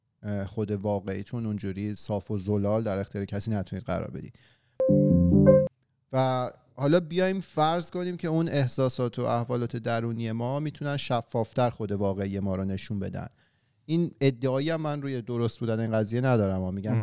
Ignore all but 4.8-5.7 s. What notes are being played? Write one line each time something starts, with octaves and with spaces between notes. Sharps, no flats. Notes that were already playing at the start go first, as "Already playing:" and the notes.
Already playing: C5
D3 G3
F2
D3 G3
C5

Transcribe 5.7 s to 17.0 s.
و حالا بیایم فرض کنیم که اون احساسات و احوالات درونی ما می‌تونن شفافتر خود واقعی ما رو نشون بدن. این ادعایی هم من روی درست بودن این قضیه ندارم و میگم.